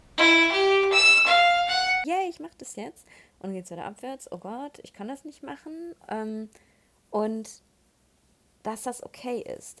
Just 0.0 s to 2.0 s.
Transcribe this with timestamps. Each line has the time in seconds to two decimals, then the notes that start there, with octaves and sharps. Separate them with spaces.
0.18 E4
0.52 G4
0.92 E6
1.26 F5
1.68 F#5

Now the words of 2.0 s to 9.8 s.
yay, ich mache das jetzt. Und dann geht es wieder abwärts, oh Gott, ich kann das nicht machen. Ähm, und dass das okay ist,